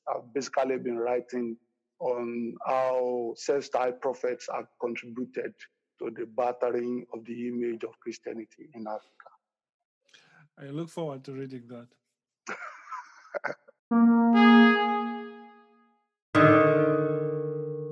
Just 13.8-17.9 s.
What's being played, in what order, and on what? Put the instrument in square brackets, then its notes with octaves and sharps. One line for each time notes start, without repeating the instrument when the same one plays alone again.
[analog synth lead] A#3
[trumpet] G#4
[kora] D3 D#3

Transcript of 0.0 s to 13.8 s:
I've basically been writing on how self-styled prophets have contributed to the battering of the image of Christianity in Africa. I look forward to reading that.